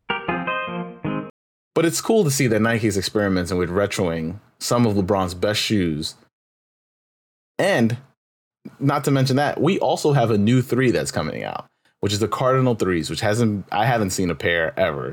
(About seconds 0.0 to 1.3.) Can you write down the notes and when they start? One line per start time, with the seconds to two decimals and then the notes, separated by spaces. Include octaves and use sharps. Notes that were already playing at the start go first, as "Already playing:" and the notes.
0.10 G4 A#4
0.28 F3 F4 G#4
0.31 C4
0.47 C5 D#5
0.67 F3 A#3
1.05 D#3 G#3 C4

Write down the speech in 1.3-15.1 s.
but it's cool to see that Nike's experimenting with retroing some of LeBron's best shoes and not to mention that, we also have a new three that's coming out, which is the Cardinal threes, which hasn't I haven't seen a pair ever.